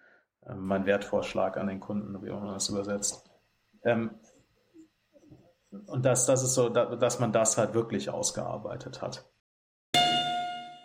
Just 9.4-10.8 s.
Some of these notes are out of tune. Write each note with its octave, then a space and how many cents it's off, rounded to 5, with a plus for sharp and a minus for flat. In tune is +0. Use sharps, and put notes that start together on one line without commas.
F5 +35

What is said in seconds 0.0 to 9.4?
äh, mein Wertvorschlag an den Kunden, wie man das übersetzt. Ähm, und das, das ist so, dass man das halt wirklich ausgearbeitet hat.